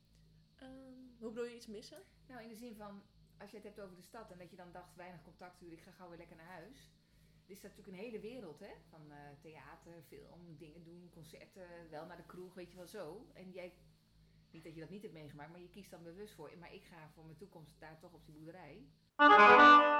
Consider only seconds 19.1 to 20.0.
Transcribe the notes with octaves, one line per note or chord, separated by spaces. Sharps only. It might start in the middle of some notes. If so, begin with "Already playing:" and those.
D4
G#4
G#3
B3
D4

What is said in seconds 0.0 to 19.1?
Ehm, hoe bedoel je iets missen? Nou, in de zin van, als je het hebt over de stad en dat je dan dacht, weinig contacturen, ik ga gauw weer lekker naar huis. Er is natuurlijk een hele wereld, hè? Van eh, theater, film, dingen doen, concerten, wel naar de kroeg, weet je wel zo. En jij, niet dat je dat niet hebt meegemaakt, maar je kiest dan bewust voor, maar ik ga voor mijn toekomst daar toch op die boerderij.